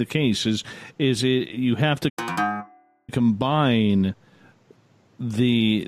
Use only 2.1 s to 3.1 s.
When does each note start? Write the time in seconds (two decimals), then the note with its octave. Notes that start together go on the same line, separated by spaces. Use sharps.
2.18 A#2
2.28 F2
2.37 G#2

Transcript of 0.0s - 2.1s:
the case. Is is it you have to